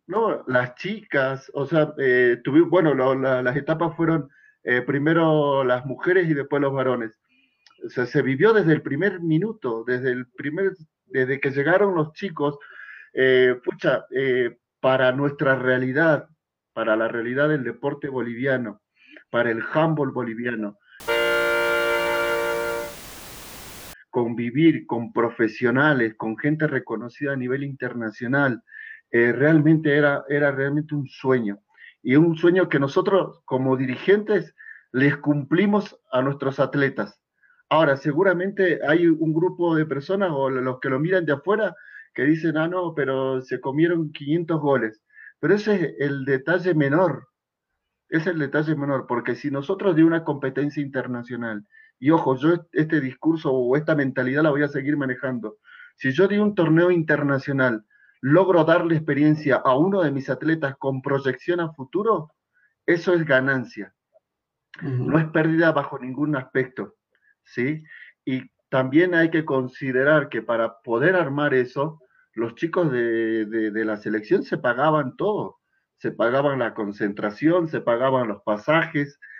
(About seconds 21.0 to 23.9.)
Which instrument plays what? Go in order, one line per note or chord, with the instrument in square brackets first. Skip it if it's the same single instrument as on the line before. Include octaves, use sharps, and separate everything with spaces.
[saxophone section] F3 D4 A#4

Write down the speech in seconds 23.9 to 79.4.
convivir con profesionales, con gente reconocida a nivel internacional, eh, realmente era, era realmente un sueño. Y un sueño que nosotros como dirigentes les cumplimos a nuestros atletas. Ahora, seguramente hay un grupo de personas o los que lo miran de afuera que dicen, ah, no, pero se comieron 500 goles. Pero ese es el detalle menor. Es el detalle menor, porque si nosotros de una competencia internacional y ojo, yo este discurso o esta mentalidad la voy a seguir manejando. Si yo di un torneo internacional, logro darle experiencia a uno de mis atletas con proyección a futuro, eso es ganancia. No es pérdida bajo ningún aspecto. ¿sí? Y también hay que considerar que para poder armar eso, los chicos de, la selección se pagaban todo. Se pagaban la concentración, se pagaban los pasajes,